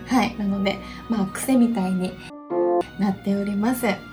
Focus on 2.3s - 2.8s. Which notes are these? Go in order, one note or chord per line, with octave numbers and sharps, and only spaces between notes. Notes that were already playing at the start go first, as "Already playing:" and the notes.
Already playing: D4
F3 A3 C4 F4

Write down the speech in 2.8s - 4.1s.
なっております。